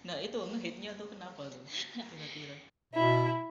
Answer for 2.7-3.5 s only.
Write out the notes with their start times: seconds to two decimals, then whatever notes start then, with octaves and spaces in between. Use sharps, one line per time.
2.94 B2 E4